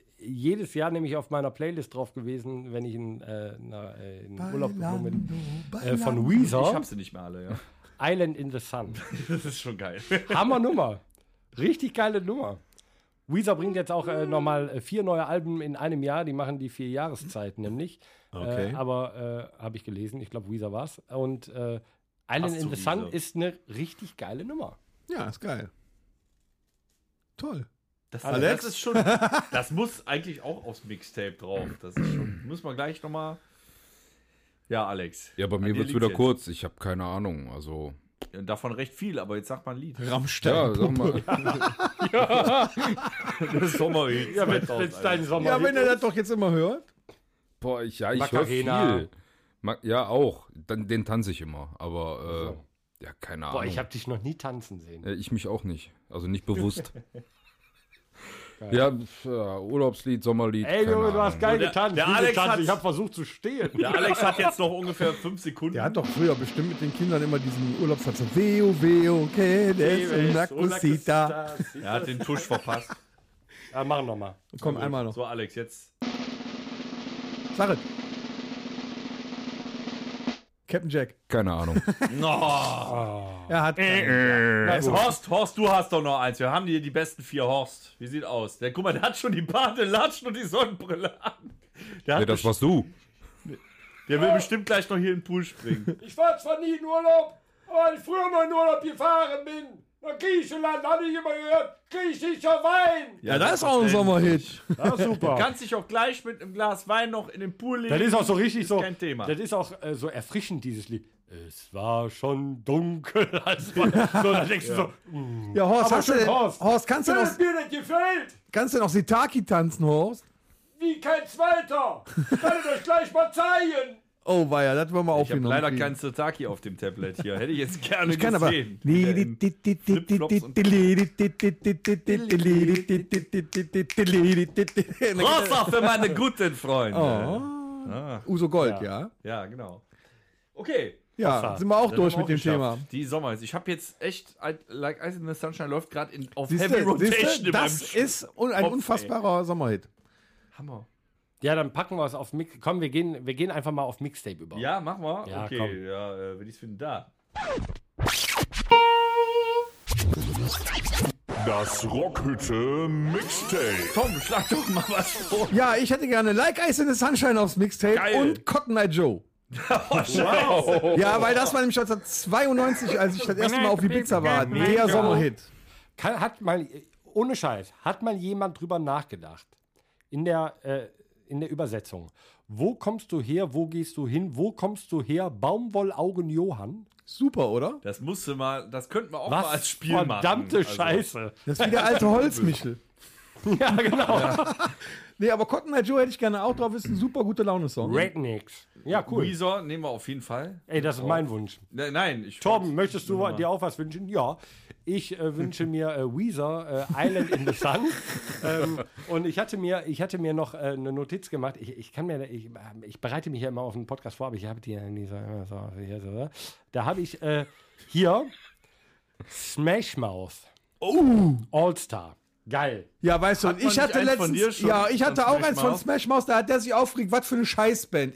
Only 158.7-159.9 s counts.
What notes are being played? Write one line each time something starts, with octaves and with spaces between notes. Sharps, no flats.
A#4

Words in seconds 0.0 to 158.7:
jedes Jahr nämlich auf meiner Playlist drauf gewesen, wenn ich in, äh, na, äh, in Urlaub geflogen bin. Äh, von Ich Weezer, hab sie nicht mehr alle, ja. Island in the Sun. Das ist schon geil. Hammer Nummer. Richtig geile Nummer. Weezer bringt jetzt auch äh, nochmal äh, vier neue Alben in einem Jahr. Die machen die vier Jahreszeit nämlich. Okay. Äh, aber äh, habe ich gelesen. Ich glaube, Weezer war's. Und äh, Island in the Sun Weezer. ist eine richtig geile Nummer. Ja, ist geil. Toll. Das, Alex? das ist schon. Das muss eigentlich auch aufs Mixtape drauf. Das ist schon. Muss man gleich nochmal. Ja, Alex. Ja, bei mir wird's liegt's wieder jetzt. kurz. Ich habe keine Ahnung. Also, Davon recht viel, aber jetzt sag mal ein Lied. Rammstein. ja, sag mal. Das Sommerlied. Ja, wenn es dein Sommer Ja, wenn er das doch jetzt immer hört. Boah, ich, ja, ich höre viel. Ma ja, auch. Dann, den tanze ich immer. Aber, äh, ja, keine Ahnung. Boah, ich habe dich noch nie tanzen sehen. Äh, ich mich auch nicht. Also nicht bewusst. ja, pf, ja, Urlaubslied, Sommerlied. Ey, Junge, du hast geil der- getanzt. der Wie Alex getanzt? hat- Ich habe versucht zu stehen. Der Alex hat jetzt noch ungefähr fünf Sekunden. Der hat doch früher bestimmt mit den Kindern immer diesen Urlaubssatz so Veo, Veo, que des una cosita. Er hat den Tusch verpasst. Ja, machen noch mal. Komm, einmal noch. So, Alex, jetzt. Sag es. Captain Jack. Keine Ahnung. Er hat. Also, Horst, Horst, du hast doch noch eins. Wir haben hier die besten vier Horst. Wie sieht aus? Der, guck mal, der hat schon die Barte, Latschen und die Sonnenbrille an. Der, hat nee, das warst du. der will bestimmt gleich noch hier in den Pool springen. Ich war zwar nie in Urlaub, aber ich früher mal in Urlaub gefahren bin, nach Griechenland, hatte ich immer gehört, griechischer Wein. Ja, das ist auch ein Sommerhit. Ja, super. Kannst dich auch gleich mit einem Glas Wein noch in den Pool legen. Das ist auch so richtig so. kein Thema. Das ist auch äh, so erfrischend, dieses Lied. Es war schon dunkel, als man. so, da denkst du so, Ja, Horst, hast du denn, Horst. Horst, kannst du wenn noch, es mir nicht gefällt, kannst du noch Sitaki tanzen, Horst? wie kein Zweiter. Kann ich euch gleich mal zeigen. Oh, war ja, das wollen wir ich habe aufgenommen. leider keinen Sataki auf dem Tablet hier. Hätte ich jetzt gerne Ich kann aber. gesehen. Ähm, und- Rosa für meine guten Freunde. Oh. Uso Gold, ja. Ja, genau. Okay. Ja, sind wir auch durch haben mit wir dem auch Thema. geschafft. Die Sommer. Ich habe jetzt echt, I- Like Ice in the Sunshine läuft gerade auf Siehste, Heavy Rotation siehste, das ist ein Kopf, unfassbarer Sommerhit. Hammer. Ja, dann packen wir es auf Mix. Komm, wir gehen, wir gehen einfach mal auf Mixtape über. Ja, mach mal. Ja, okay, komm. ja, äh, wenn ich es finde, da.